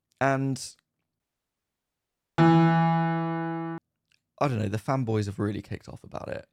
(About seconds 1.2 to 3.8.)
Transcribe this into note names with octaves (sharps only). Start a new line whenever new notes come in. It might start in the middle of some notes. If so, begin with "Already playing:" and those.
E3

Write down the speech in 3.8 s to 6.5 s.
I don't know, the fanboys have really kicked off about it.